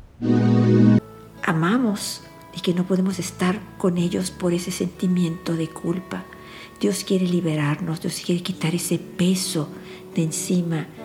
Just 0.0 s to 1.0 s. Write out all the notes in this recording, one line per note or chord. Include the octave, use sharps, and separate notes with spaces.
A#2 G#3 B3 D#4 F#4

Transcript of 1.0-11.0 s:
amamos y que no podemos estar con ellos por ese sentimiento de culpa. Dios quiere liberarnos, Dios quiere quitar ese peso de encima